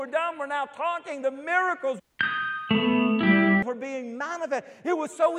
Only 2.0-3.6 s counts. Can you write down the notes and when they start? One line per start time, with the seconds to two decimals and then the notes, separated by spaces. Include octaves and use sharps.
2.21 D#6 G6
2.71 A3 B3
3.21 G3 E4 G4